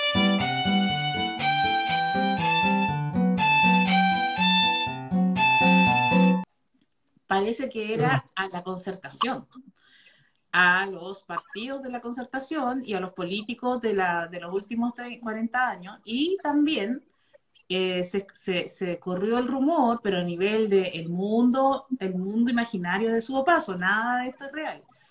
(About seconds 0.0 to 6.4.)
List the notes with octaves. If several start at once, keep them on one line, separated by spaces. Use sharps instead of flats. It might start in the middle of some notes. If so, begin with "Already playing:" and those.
Already playing: D5
G3 B3 E4
C3 F#5
G3 B3 E4
D3
A3 E4 A4
D3 G5
A3 E4 A4
E3 G5
G3 C4 G4
E3 A5
G3 C4 G4
D3
F#3 B3
D3 A5
F#3 B3
F#3 G5
B3 E4
F#3 A5
B3 E4
C3
F#3 C4 F#4
C3 A5
F#3 C4 F#4
B2
F#3 C4 E4 B4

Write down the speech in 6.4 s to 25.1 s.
parece que era a la concertación, a los partidos de la concertación y a los políticos de, la, de los últimos 30, 40 años, y también eh, se, se, corrió el rumor, pero a nivel del el mundo, el mundo imaginario de su paso, nada de esto es real,